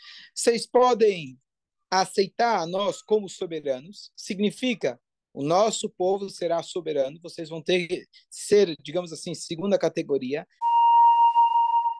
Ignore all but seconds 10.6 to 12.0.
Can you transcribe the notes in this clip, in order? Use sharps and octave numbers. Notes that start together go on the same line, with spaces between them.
A#5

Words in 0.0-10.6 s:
Vocês podem aceitar nós como soberanos, significa o nosso povo será soberano, vocês vão ter que ser, digamos assim, segunda categoria,